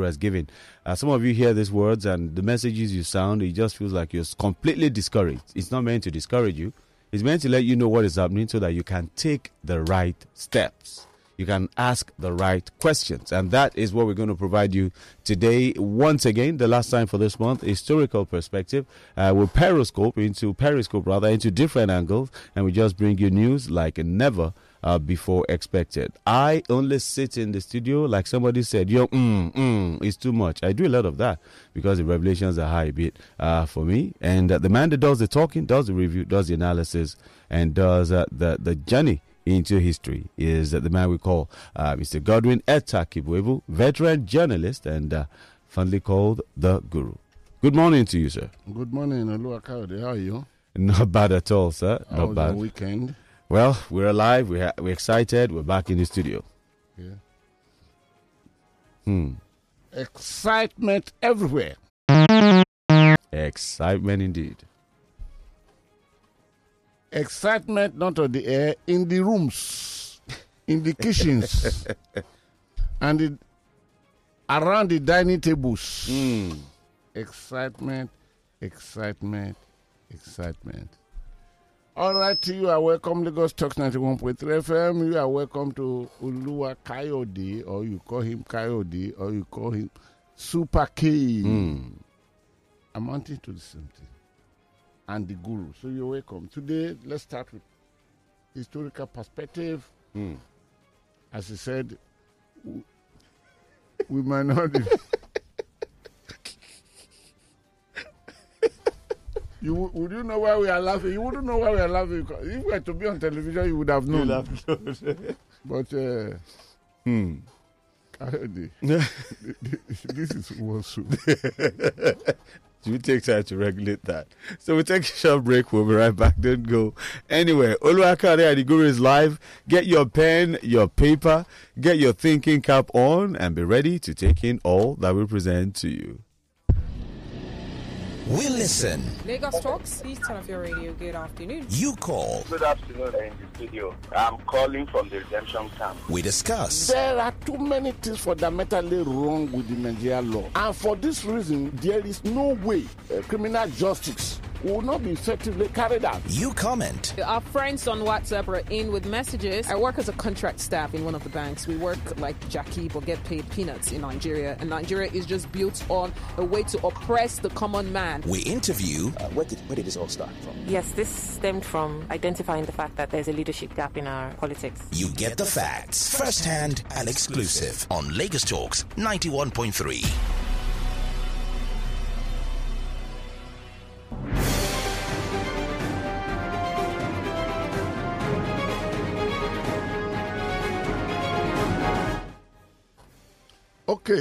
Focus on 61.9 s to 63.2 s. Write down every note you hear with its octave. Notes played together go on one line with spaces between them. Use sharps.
C#3
D#3
A3
G#3
F#3
D#3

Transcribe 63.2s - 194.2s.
Excitement indeed. Excitement not on the air, in the rooms, in the kitchens, and the, around the dining tables. Hmm. Excitement, excitement, excitement. All right, you are welcome, Lagos Talks 91.3 FM. You are welcome to Oluwakayode, or you call him Kayode, or you call him Super K. Hmm. amounting to the same thing. And the guru. So you're welcome. Today, let's start with historical perspective. Hmm. As he said, we might not. You would- you know why we are laughing? You wouldn't know why we are laughing. because If we were to be on television, you would have known. But uh, Hmm. Kayode, this is one soup. You take time to regulate that. So we take a short break. We'll be right back. Don't go anywhere. Oluwakayode and the Guru is live. Get your pen, your paper, get your thinking cap on, and be ready to take in all that we present to you. We listen. Lagos Talks, please turn off your radio. Good afternoon. You call. Good afternoon in the studio. I'm calling from the redemption camp. We discuss. There are too many things fundamentally wrong with the Nigerian law. And for this reason, there is no way uh, criminal justice will not be effectively carried out. You comment. Our friends on WhatsApp are in with messages. I work as a contract staff in one of the banks. We work like Jackie but get paid peanuts in Nigeria. And Nigeria is just built on a way to oppress the common man. We interview. Uh, where did where did this all start from? Yes, this stemmed from identifying the fact that there's a leadership gap in our politics. You get the facts. First hand and exclusive on Lagos Talks 91.3. Okay,